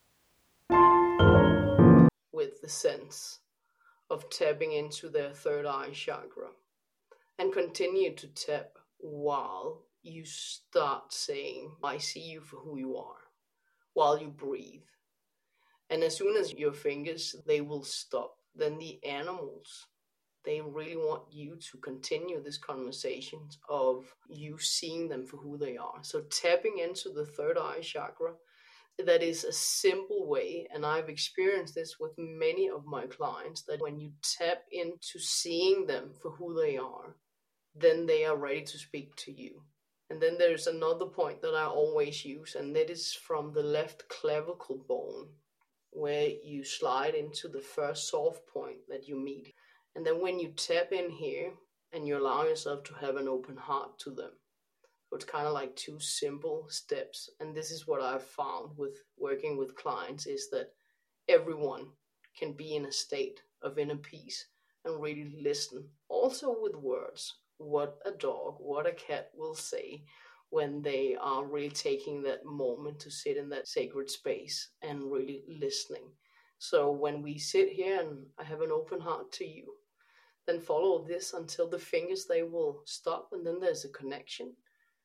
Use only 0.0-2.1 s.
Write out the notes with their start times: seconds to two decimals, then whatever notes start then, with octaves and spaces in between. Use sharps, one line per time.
0.70 F4 A5 C6
1.19 G#1 E2 F4 A#4 F6 G7
1.34 D4 C#5 A#5
1.78 A#2 C#3 E3 F3 A#3 B3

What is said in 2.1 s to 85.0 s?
with the sense of tapping into their third eye chakra and continue to tap while you start saying, I see you for who you are, while you breathe. And as soon as your fingers, they will stop, then the animals they really want you to continue this conversation of you seeing them for who they are. So tapping into the third eye chakra, that is a simple way, and I've experienced this with many of my clients, that when you tap into seeing them for who they are, then they are ready to speak to you. And then there's another point that I always use, and that is from the left clavicle bone where you slide into the first soft point that you meet. And then when you tap in here and you allow yourself to have an open heart to them. So it's kind of like two simple steps. And this is what I've found with working with clients is that everyone can be in a state of inner peace and really listen. Also with words, what a dog, what a cat will say when they are really taking that moment to sit in that sacred space and really listening. So when we sit here and I have an open heart to you, then follow this until the fingers they will stop and then there's a connection.